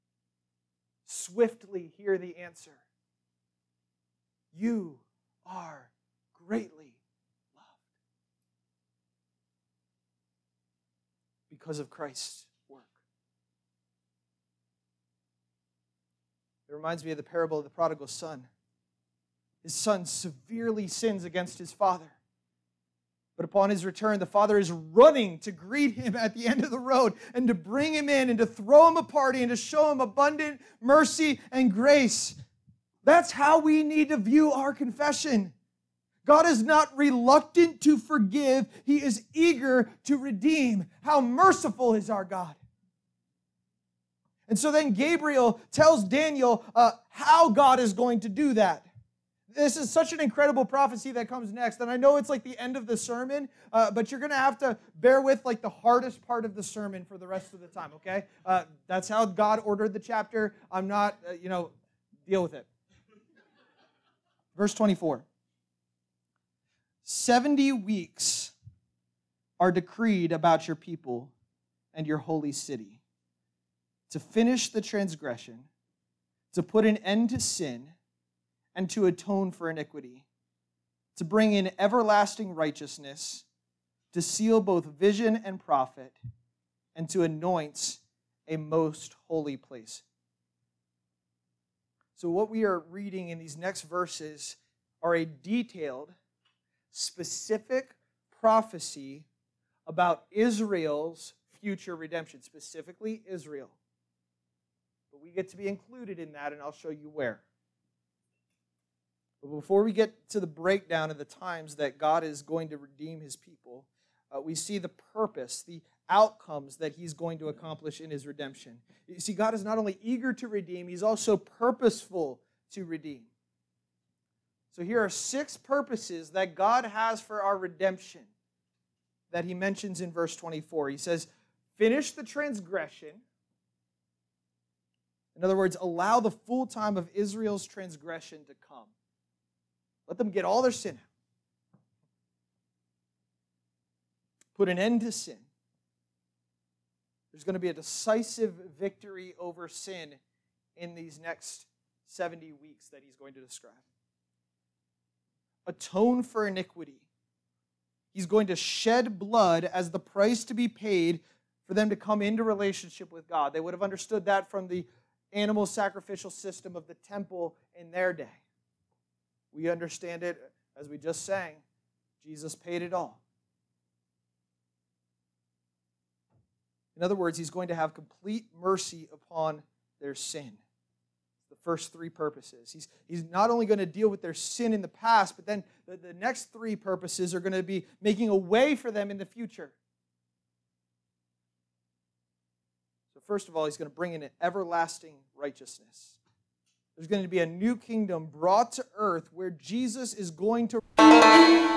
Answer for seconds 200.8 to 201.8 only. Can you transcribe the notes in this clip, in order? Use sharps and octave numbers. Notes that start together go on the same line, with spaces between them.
A3 D#4
A#3
A3
E4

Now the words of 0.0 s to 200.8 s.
swiftly hear the answer you are greatly loved because of Christ's work. It reminds me of the parable of the prodigal son. His son severely sins against his father. But upon his return, the father is running to greet him at the end of the road and to bring him in and to throw him a party and to show him abundant mercy and grace. That's how we need to view our confession. God is not reluctant to forgive, He is eager to redeem. How merciful is our God! And so then Gabriel tells Daniel uh, how God is going to do that. This is such an incredible prophecy that comes next. And I know it's like the end of the sermon, uh, but you're going to have to bear with like the hardest part of the sermon for the rest of the time, okay? Uh, that's how God ordered the chapter. I'm not, uh, you know, deal with it. Verse 24 70 weeks are decreed about your people and your holy city to finish the transgression, to put an end to sin, and to atone for iniquity, to bring in everlasting righteousness, to seal both vision and prophet, and to anoint a most holy place. So, what we are reading in these next verses are a detailed, specific prophecy about Israel's future redemption, specifically Israel. But we get to be included in that, and I'll show you where. But before we get to the breakdown of the times that God is going to redeem his people, uh, we see the purpose, the outcomes that he's going to accomplish in his redemption. You see, God is not only eager to redeem, he's also purposeful to redeem. So here are six purposes that God has for our redemption that he mentions in verse 24. He says, Finish the transgression. In other words, allow the full time of Israel's transgression to come. Let them get all their sin out. Put an end to sin. There's going to be a decisive victory over sin in these next 70 weeks that he's going to describe. Atone for iniquity. He's going to shed blood as the price to be paid for them to come into relationship with God. They would have understood that from the animal sacrificial system of the temple in their day. We understand it as we just sang. Jesus paid it all. In other words, he's going to have complete mercy upon their sin. The first three purposes. He's, he's not only going to deal with their sin in the past, but then the, the next three purposes are going to be making a way for them in the future. So, first of all, he's going to bring in an everlasting righteousness. There's going to be a new kingdom brought to earth where Jesus is going to